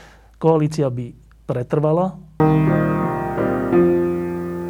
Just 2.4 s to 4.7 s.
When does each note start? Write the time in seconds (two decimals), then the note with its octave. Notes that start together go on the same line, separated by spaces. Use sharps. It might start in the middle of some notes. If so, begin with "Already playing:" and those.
Already playing: C2 D#3
2.67 A#2 G3 C4 D#4
3.02 C2
3.37 A#2 G3 C4 D#4
3.72 F2 F3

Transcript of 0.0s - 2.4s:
Koalícia by pretrvala,